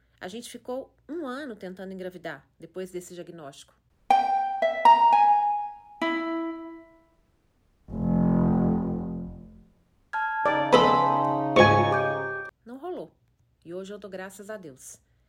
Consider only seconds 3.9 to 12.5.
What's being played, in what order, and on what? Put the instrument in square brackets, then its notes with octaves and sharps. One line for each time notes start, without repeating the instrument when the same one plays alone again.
[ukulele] G5
E5
A#5
G#5
E4
[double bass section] F1
[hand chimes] A5 F6 G#6
[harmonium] C#3 D#4 [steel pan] D5
[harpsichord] B3 A4 D#5 [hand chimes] G#5 A5 C6 [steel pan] B5
[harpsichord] C#2 G#2 [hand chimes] D#5 [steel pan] G#5 C#6
[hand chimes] G4 D6 G6